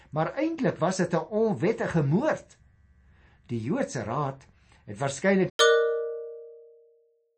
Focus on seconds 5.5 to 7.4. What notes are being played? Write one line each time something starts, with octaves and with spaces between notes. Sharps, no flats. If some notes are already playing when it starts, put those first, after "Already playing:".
A#4 D5 D#5 D6 F#6